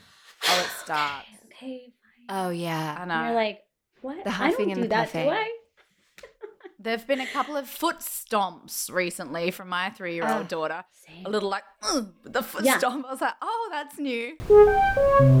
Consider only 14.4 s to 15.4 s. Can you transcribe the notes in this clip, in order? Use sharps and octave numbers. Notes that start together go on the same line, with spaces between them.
G#4
G5
C#5
C3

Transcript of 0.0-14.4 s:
Oh, it starts. Okay, fine. Oh I yeah. And know. you're like, what? The I huffing don't and do the that, do. I? There've been a couple of foot stomps recently from my three-year-old Ah. daughter. Same. A little like the foot Yeah. stomp. I was like, oh, that's new.